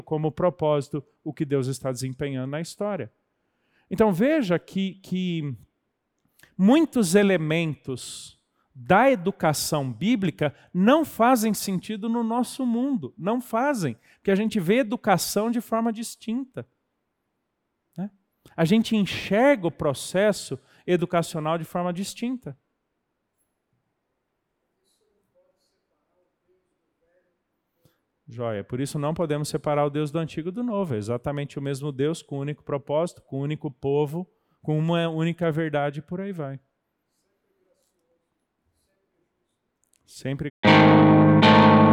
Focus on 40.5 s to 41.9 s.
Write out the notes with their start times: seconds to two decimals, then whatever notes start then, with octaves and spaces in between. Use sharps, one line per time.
40.65 G#2 D#3 A3
41.42 G#2 D#3 A3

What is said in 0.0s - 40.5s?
como propósito, o que Deus está desempenhando na história. Então veja que, que muitos elementos da educação bíblica não fazem sentido no nosso mundo. Não fazem. Porque a gente vê educação de forma distinta. Né? A gente enxerga o processo educacional de forma distinta. Joia. Por isso não podemos separar o Deus do antigo do novo. É exatamente o mesmo Deus, com um único propósito, com um único povo, com uma única verdade e por aí vai. Sempre